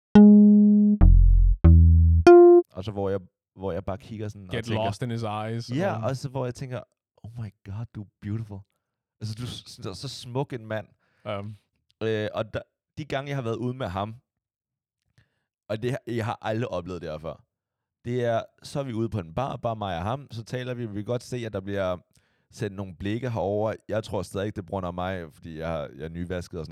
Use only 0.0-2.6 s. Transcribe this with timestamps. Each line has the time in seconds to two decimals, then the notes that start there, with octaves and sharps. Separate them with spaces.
0.15 G#3
1.01 F1
1.64 E2
2.27 F4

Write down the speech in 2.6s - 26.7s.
Og så hvor jeg, hvor jeg bare kigger sådan og get tænker, lost in his eyes. Ja, og, og så hvor jeg tænker, oh my god, du er beautiful. Altså du er så, så smuk en mand. um, Øh, og der, de gange, jeg har været ude med ham, og det, jeg har aldrig oplevet det her før, det er, så er vi ude på en bar, bare mig og ham, så taler vi, vi kan godt se, at der bliver sendt nogle blikke herover. Jeg tror stadig ikke, det bruger mig, fordi jeg, har, jeg er nyvasket og sådan